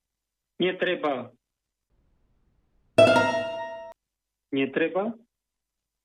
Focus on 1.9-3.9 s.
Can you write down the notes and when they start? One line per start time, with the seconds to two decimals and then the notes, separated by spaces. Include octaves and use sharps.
2.98 E5
3.07 F5
3.16 A#5